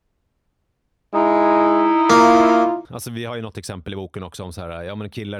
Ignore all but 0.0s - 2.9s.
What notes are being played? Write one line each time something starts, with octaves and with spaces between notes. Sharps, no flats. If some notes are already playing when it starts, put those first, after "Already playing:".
G#3 D#4 E4
A#3 F4